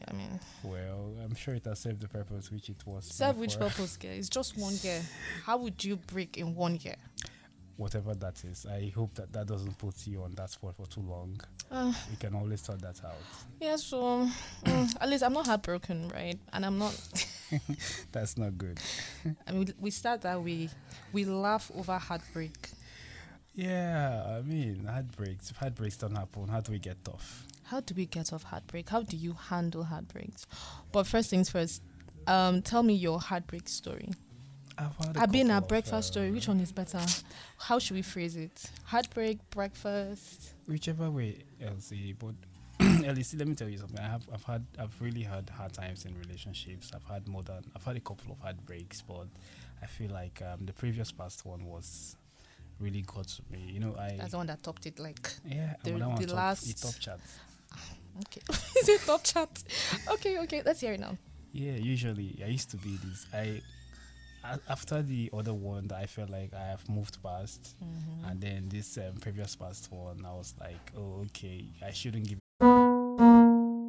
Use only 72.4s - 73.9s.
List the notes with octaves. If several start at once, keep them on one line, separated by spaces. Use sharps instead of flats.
B3
A#3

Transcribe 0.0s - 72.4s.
I mean, Well, I'm sure it has served the purpose which it was. serve which purpose, girl? It's just one year. How would you break in one year? Whatever that is, I hope that that doesn't put you on that spot for too long. Uh, We can always sort that out. yeah, so mm, at least I'm not heartbroken, right? And I'm not. That's not good. I mean, we start that we we laugh over heartbreak. Yeah, I mean, heartbreaks. If heartbreaks don't happen, how do we get off? How do we get off heartbreak? How do you handle heartbreaks? But first things first, um, tell me your heartbreak story. I've I've been a breakfast uh, story. Which one is better? How should we phrase it? Heartbreak, breakfast. Whichever way, Elsie. But Elsie, let me tell you something. I have, I've had, I've really had hard times in relationships. I've had more than, I've had a couple of heartbreaks, but I feel like um, the previous past one was really got to me. You know, I That's the one that topped it. Like yeah, the- the top, last- top chat. okay, is it top chat? Okay, okay. Let's hear it now. Yeah, usually I used to be this. I after the other one that I felt like I have moved past, Mm-hmm. and then this um, previous past one, I was like, oh okay, I shouldn't give